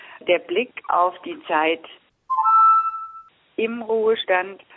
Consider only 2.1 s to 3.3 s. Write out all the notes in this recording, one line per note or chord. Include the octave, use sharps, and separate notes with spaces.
C6
A5
E6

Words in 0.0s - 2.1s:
der Blick auf die Zeit